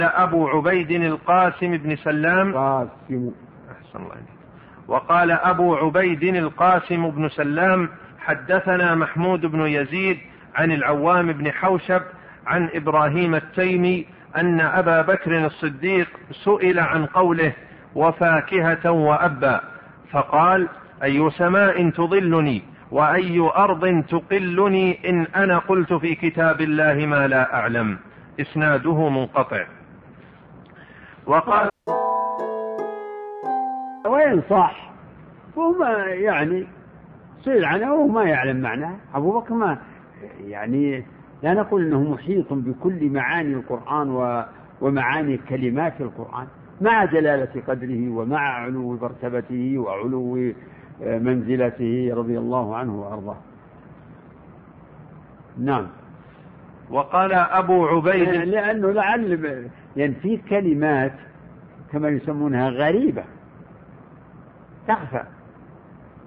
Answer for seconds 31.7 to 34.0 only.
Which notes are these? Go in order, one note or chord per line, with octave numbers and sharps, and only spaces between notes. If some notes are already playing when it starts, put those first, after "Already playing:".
A3 B3 A4 G5
A3 C#5 A#5
G#4
C4 G5